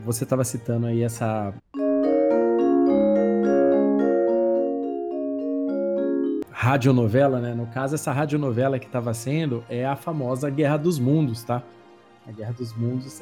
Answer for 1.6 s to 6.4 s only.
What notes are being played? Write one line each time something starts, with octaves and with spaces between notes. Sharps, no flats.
C#4 G#4 D#5
D#4 A#4 C#5 F5
A#3 F4 A#4 F5
C#4 F4 G#4 F5
G#3 D#4 C#5
G#3 F4 A#4 F5
C#4 F4 G#4 C#5 F5
G#3 C#4 G#4 D#5
F4 A#4 C#5 F5
A#3 F4 C#5 F5
C#4 A#4 F5
F4 G#4 F5
C#4 G#4 D#5
C#4 A#4 D#5
G#3 F4 C#5
A#3 C#4 F4 G#4
D#4 G#4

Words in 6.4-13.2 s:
radionovela, né? No caso, essa radionovela que estava sendo é a famosa Guerra dos Mundos, tá? A Guerra dos Mundos,